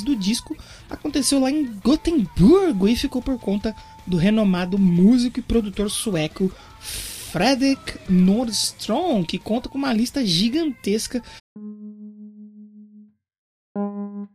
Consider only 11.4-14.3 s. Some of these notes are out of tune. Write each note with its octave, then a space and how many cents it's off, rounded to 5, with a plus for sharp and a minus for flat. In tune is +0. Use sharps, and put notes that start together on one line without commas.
G#3 +20
G#3 -40